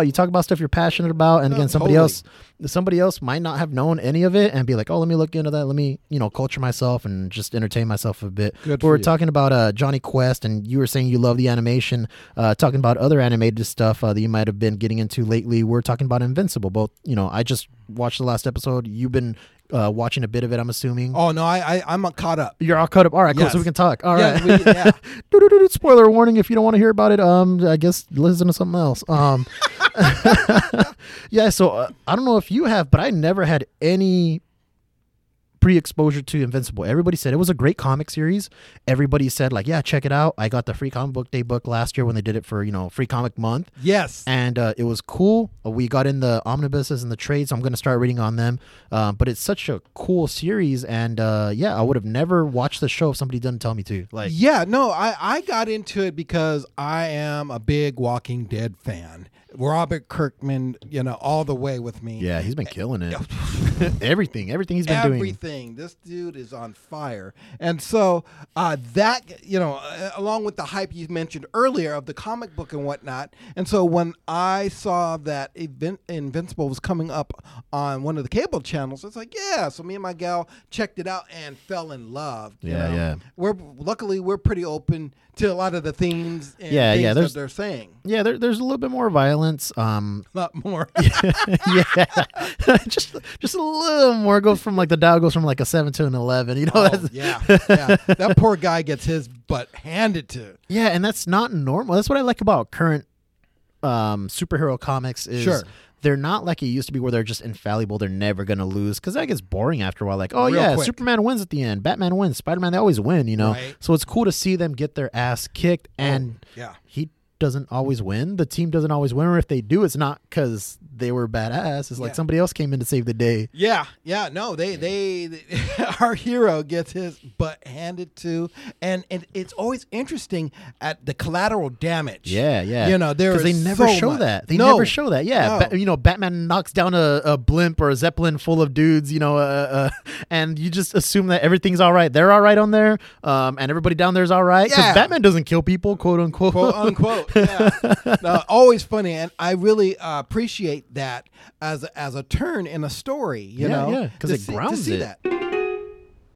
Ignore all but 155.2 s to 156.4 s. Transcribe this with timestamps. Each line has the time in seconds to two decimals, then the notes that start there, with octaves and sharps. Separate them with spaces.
155.25 F#4
155.31 F4 G4
155.42 F4 G4
155.52 F#4 G#4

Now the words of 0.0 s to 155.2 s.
You talk about stuff you're passionate about, and No, again, somebody totally. else, somebody else might not have known any of it, and be like, "Oh, let me look into that. Let me, you know, culture myself and just entertain myself a bit." Good But we're you. talking about uh, Jonny Quest, and you were saying you love the animation. Uh, talking about other animated stuff uh, that you might have been getting into lately. We're talking about Invincible. Both, you know, I just watched the last episode. You've been uh, watching a bit of it. I'm assuming. Oh no, I, I I'm caught up. You're all caught up. All right, cool. So we can talk. All Yeah, right. we- yeah. Spoiler warning: If you don't want to hear about it, um, I guess listen to something else. Um, yeah. So uh, I don't know if you have, but I never had any pre-exposure to Invincible. Everybody said it was a great comic series. Everybody said like, yeah, check it out. I got the free comic book day book last year when they did it for you know free comic month Yes. and uh, it was cool. Uh, We got in the omnibuses and the trades. So I'm going to start reading on them. Um, but it's such a cool series, and uh, yeah, I would have never watched the show if somebody didn't tell me to. Like, yeah, no, I, I got into it because I am a big Walking Dead fan. Robert Kirkman, you know, all the way with me. yeah, he's been killing it. everything, everything he's been doing. Everything. This dude is on fire. And so uh, that, you know, uh, along with the hype you mentioned earlier of the comic book and whatnot. And so when I saw that Event- Invincible was coming up on one of the cable channels, it's like, yeah. So me and my gal checked it out and fell in love. you Yeah, know? yeah. We're luckily we're pretty open to a lot of the themes and Yeah, things yeah, that there's- they're saying. Yeah, there, there's a little bit more violence. Um, A lot more. yeah, just just a little more. Goes from like the dial goes from like a seven to an eleven. You know, Oh, that's, yeah, yeah. That poor guy gets his butt handed to. Yeah, and that's not normal. That's what I like about current um, superhero comics is Sure. They're not like it used to be where they're just infallible. They're never gonna lose because that gets boring after a while. Like, oh Real yeah, quick. Superman wins at the end, Batman wins, Spider Man they always win. You know, Right. so it's cool to see them get their ass kicked, oh, and Yeah. he doesn't always win. The team doesn't always win, or if they do, it's not because they were badass. It's like Yeah. somebody else came in to save the day. Yeah, yeah, no, they, they, our hero gets his butt handed to, and, and it's always interesting at the collateral damage. Yeah, yeah. You know, there because they never so show much. that. They No. never show that. Yeah, No. Ba- you know, Batman knocks down a, a blimp or a zeppelin full of dudes. You know, uh, uh, and you just assume that everything's all right. They're all right on there, um, and everybody down there is all right. Because Yeah. Batman doesn't kill people, quote unquote. quote unquote. Yeah, no, always funny, and I really uh, appreciate that as a, as a turn in a story. You yeah, know, yeah, because it see- grounds it. That.